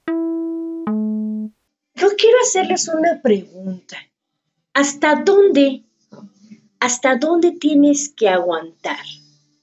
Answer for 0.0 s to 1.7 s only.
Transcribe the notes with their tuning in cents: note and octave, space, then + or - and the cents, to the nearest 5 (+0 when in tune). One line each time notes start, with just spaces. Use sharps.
E4 +0
A3 -40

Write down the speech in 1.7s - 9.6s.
yo quiero hacerles una pregunta. ¿Hasta dónde, hasta dónde tienes que aguantar